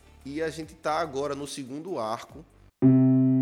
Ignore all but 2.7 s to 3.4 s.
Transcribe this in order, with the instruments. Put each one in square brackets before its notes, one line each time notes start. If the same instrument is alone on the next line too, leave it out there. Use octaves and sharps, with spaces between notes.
[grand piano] C3